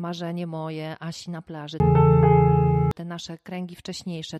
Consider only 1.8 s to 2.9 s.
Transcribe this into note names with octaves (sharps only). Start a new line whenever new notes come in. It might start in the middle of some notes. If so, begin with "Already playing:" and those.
Already playing: E2 C#3 E3 A3 G#4 A4
A4
G#4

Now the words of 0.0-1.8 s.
marzenie moje, Asi na plaży,